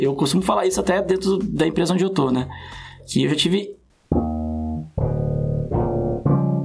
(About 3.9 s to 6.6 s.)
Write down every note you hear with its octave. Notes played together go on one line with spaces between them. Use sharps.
D#2
D1 B2
D1 G#1 A#2 C#3
C#3 F3 G3 G#3